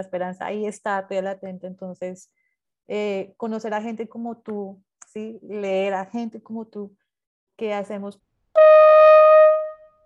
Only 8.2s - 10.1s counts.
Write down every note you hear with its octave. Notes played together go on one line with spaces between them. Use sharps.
D#5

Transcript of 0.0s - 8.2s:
esperanza ahí está, estoy latente, entonces eh, conocer a gente como tú, ¿sí? leer a gente como tú, que hacemos